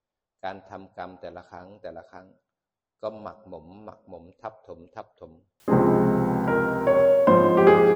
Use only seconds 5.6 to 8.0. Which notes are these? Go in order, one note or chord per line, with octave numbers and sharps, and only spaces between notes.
C#2 C3 F3 G#3 C4 G#4
A#4
C#5
G#2 F3 C4 C5
G4
G#4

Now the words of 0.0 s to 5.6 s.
การทำกรรมแต่ละครั้งแต่ละครั้งก็หมักหมม หมักหมมทับถม ทับถม